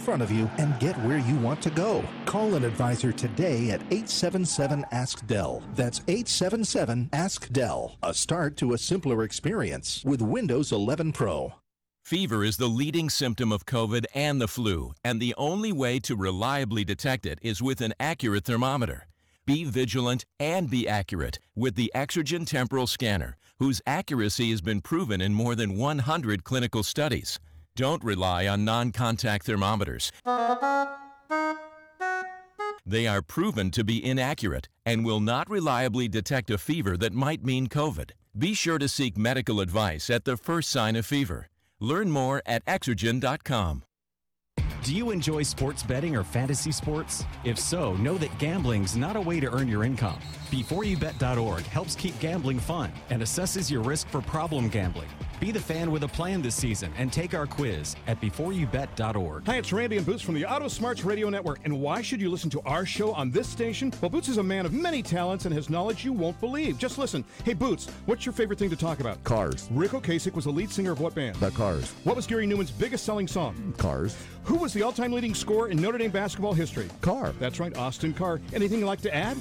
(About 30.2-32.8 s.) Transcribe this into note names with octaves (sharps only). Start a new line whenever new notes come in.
B3
A#3
B3
C#4
D#4
F#4
G#4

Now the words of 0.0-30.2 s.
front of you and get where you want to go. Call an advisor today at 877 Ask Dell. That's 877 Ask Dell. A start to a simpler experience with Windows 11 Pro. Fever is the leading symptom of COVID and the flu, and the only way to reliably detect it is with an accurate thermometer. Be vigilant and be accurate with the Exergen Temporal Scanner, whose accuracy has been proven in more than 100 clinical studies. Don't rely on non contact thermometers.